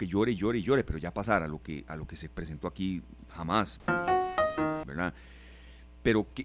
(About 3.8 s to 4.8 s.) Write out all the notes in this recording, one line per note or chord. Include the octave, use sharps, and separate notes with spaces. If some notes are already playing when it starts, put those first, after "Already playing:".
F3
F#4
D#5
D#3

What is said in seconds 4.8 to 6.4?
¿verdad? Pero, ¿qué,